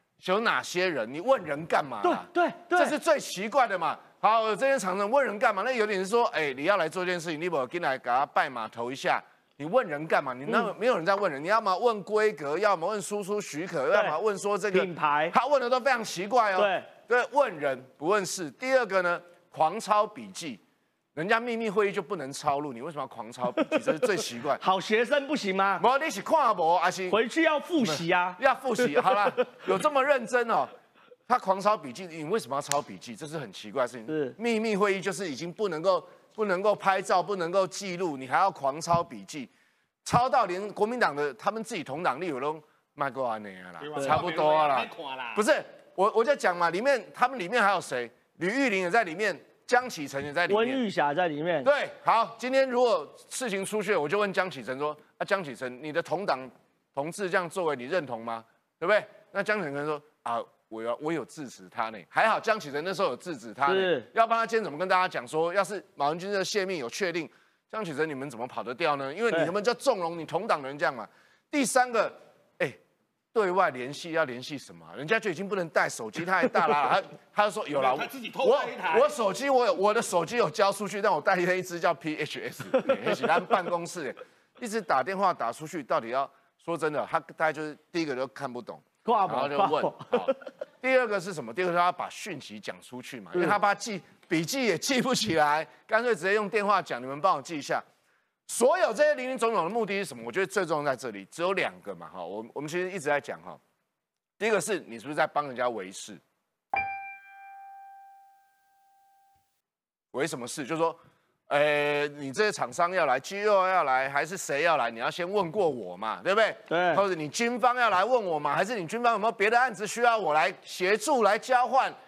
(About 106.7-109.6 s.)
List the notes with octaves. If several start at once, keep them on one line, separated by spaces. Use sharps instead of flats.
G5 D7